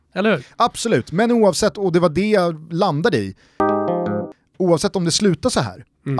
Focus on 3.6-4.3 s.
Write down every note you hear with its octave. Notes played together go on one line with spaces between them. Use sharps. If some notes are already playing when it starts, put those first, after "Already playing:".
Already playing: G#2 D#4 G4
G#3
F3
G#2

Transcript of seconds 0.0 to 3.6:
Eller hur? Absolut, men oavsett, och det var det jag landade i,